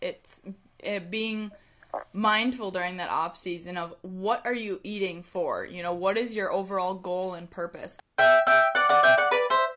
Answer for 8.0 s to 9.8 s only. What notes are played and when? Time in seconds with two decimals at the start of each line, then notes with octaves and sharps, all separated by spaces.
8.18 E5 G5
8.47 E5 G5
8.75 D5 F#5
8.89 D5 F#5
9.03 E5 G5
9.17 D5 F#5
9.31 B4 D5
9.50 C5 E5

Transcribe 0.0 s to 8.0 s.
It's it being mindful during that off season of what are you eating for? You know, what is your overall goal and purpose?